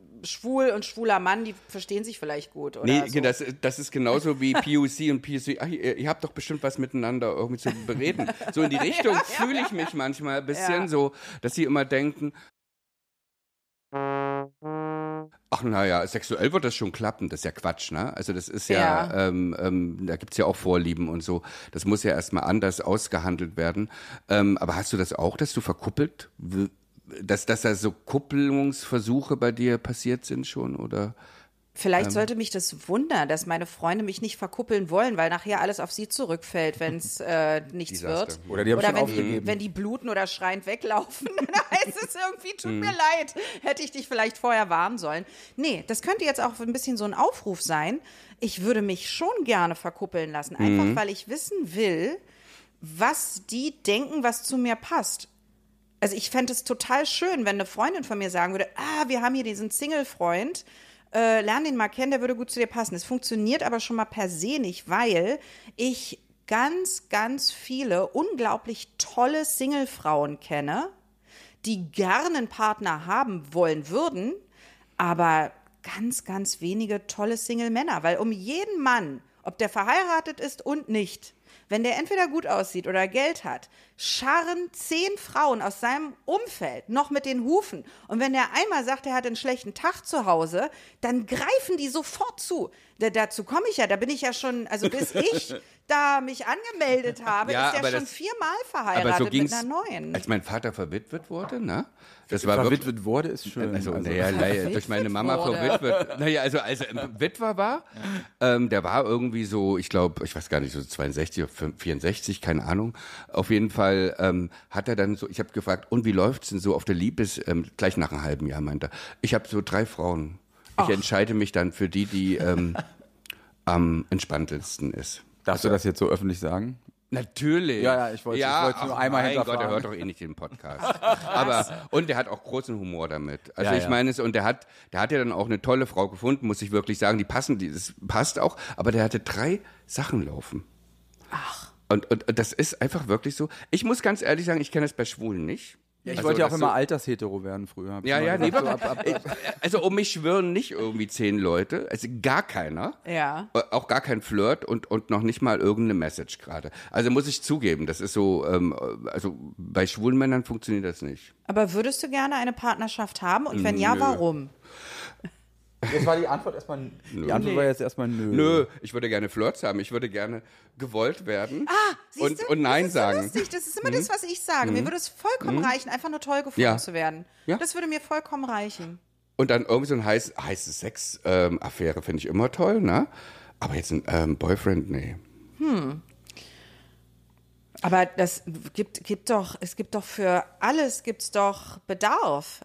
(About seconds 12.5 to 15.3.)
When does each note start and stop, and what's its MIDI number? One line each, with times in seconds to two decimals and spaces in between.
13.94 14.41 49
14.64 15.22 51